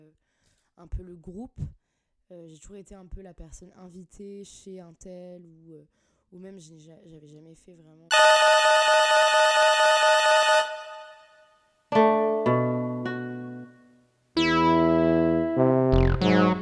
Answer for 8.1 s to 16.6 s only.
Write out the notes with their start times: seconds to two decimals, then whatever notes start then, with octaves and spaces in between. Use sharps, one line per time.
8.11 D#5 A5 F#6
11.92 A3 D4
12.46 B2
13.05 F#4
14.37 E2 E4
15.57 C3
15.92 F1
16.21 G#2 F#3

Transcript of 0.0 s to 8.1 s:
euh, un peu le groupe. Euh, j'ai toujours été un peu la personne invitée chez un tel ou, euh, ou même j'avais jamais fait vraiment